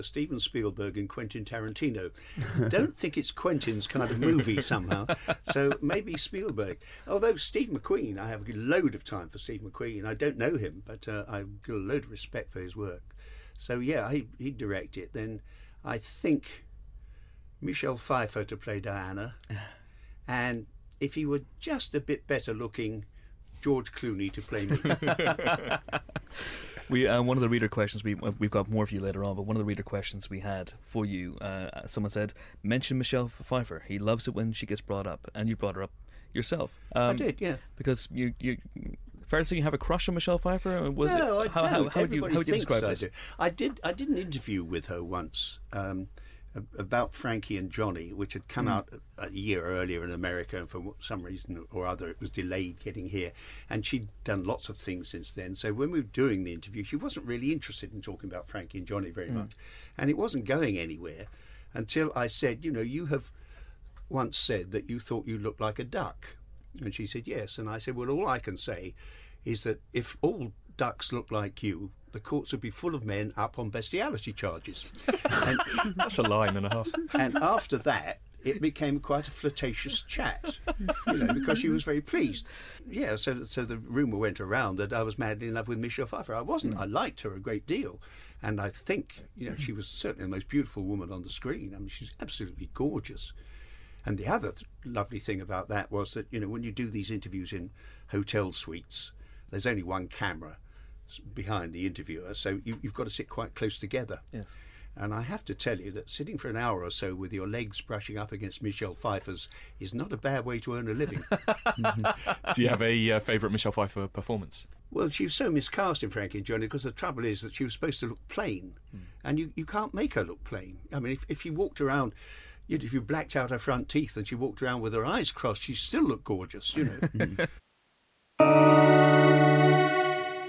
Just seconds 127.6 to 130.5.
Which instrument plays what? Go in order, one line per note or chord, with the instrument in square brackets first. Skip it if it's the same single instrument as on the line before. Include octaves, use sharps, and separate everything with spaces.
[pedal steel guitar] D3 D#4 [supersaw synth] F#4 F#5 B6 [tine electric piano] D#5